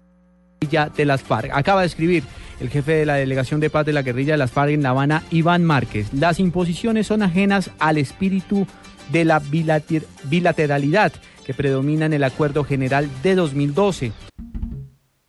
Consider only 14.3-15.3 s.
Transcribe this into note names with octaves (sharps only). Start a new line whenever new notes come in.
A#3
B3
A#3
C#3